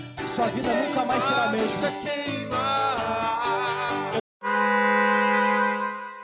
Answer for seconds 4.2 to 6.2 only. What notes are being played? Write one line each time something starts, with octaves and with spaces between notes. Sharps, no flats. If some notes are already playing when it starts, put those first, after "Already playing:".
G#3 B4 C5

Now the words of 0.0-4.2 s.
Sua vida nunca mais será a mesma. Deixa queimar. Eu